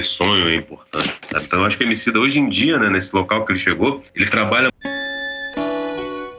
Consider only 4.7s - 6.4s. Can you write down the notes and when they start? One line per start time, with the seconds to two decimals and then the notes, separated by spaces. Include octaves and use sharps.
4.85 C#4 A6
5.57 E3 C#4 D4 B4
5.98 F#4 F#5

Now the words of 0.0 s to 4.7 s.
sonho é importante, sabe? Então, eu acho que o Emicida, hoje em dia, né, nesse local que ele chegou, ele trabalha